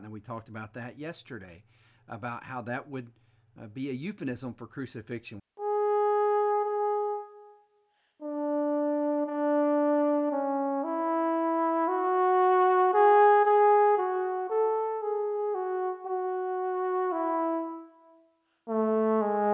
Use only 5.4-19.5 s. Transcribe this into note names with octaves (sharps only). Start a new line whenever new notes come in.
G#4
G#4
D4
D4
C#4
E4
F#4
G#4
G#4
F#4
A4
G#4
F#4
F#4
E4
A3
G#3